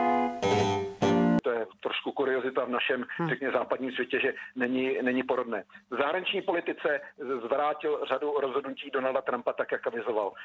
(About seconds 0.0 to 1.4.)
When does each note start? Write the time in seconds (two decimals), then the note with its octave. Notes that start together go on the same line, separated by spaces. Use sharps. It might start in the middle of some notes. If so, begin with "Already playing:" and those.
Already playing: B3 F4 G#4
0.43 G2
0.51 G#2
0.59 G2
1.02 G2 F3 A#3 D4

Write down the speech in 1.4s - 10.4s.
To je trošku kuriozita v našem, hmm. řekně, západním světě, že není, není porodné. V zahraniční politice zvrátil řadu rozhodnutí Donalda Trumpa tak, jak avizoval.